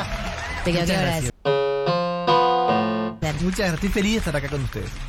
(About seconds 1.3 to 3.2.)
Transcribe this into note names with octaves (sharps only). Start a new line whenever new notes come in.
C#3
F3
F3 B3
A2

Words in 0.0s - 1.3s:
Te quiero Muchas agradecer.